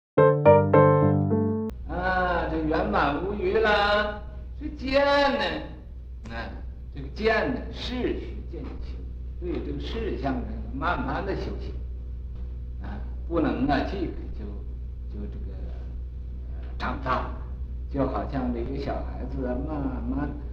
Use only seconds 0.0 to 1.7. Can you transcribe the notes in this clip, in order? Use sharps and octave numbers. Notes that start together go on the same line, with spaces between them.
D3 A4 C5
G2 A#4 D5
D3 A4 C5
G2
A3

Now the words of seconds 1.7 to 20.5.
啊，这圆满无余了，是见呢？啊，这个见呢，是须渐求。对这个事项呢，慢慢的修行，啊，不能啊，即刻就就这个长大，就好像这个小孩子啊，慢慢，